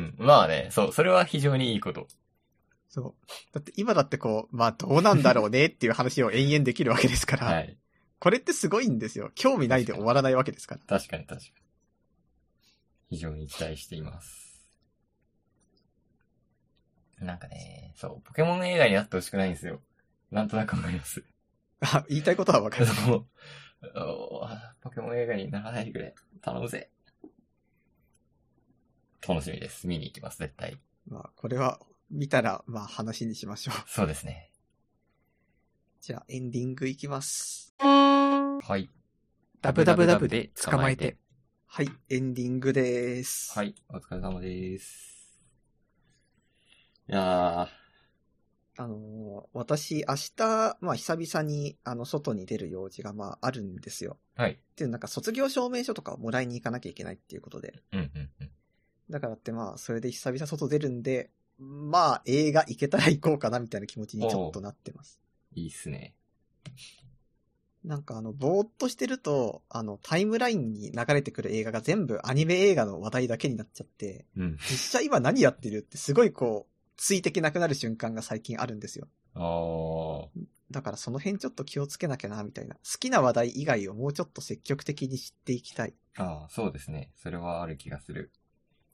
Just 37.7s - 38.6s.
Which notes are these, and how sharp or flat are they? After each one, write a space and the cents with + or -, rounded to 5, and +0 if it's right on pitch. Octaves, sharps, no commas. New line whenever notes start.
C#4 +10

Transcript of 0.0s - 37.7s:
うん。まあね、そう、それは非常にいいこと。そう。だって今だってこう、まあどうなんだろうねっていう話を延々できるわけですから、はい。これってすごいんですよ。興味ないで終わらないわけですから。確かに確かに。非常に期待しています。なんかね、そう、ポケモン映画になってほしくないんですよ。なんとなくわかります。あ、言いたいことはわかる。ポケモン映画にならないでくれ。頼むぜ。楽しみです。見に行きます、絶対。まあ、これは、見たら、まあ話にしましょう。そうですね。じゃあ、エンディングいきます。